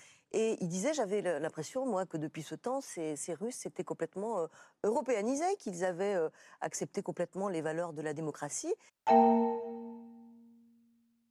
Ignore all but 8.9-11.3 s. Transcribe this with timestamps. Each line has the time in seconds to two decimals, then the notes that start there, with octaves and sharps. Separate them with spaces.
9.07 A#3 A#4 E5 G5 A5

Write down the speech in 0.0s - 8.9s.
Et il disait, j'avais l'impression, moi, que depuis ce temps, ces, Russes s'étaient complètement euh, européanisés, qu'ils avaient euh, accepté complètement les valeurs de la démocratie.